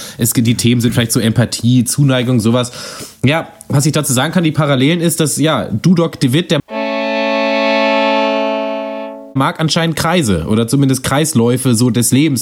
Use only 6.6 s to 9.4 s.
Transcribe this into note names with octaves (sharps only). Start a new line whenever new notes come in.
A3 C#4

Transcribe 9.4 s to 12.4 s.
mag anscheinend Kreise oder zumindest Kreisläufe so des Lebens.